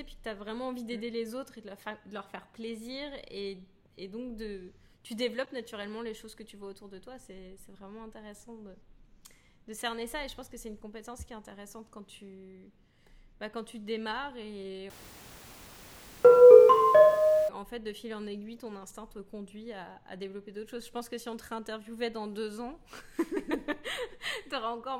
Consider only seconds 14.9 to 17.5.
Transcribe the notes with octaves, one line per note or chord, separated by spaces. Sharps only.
B4
A4
C6
D#5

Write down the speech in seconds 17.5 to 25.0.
en fait, de fil en aiguille, ton instinct te conduit à, à développer d'autres choses. Je pense que si on te réinterviewait dans deux ans, tu auras encore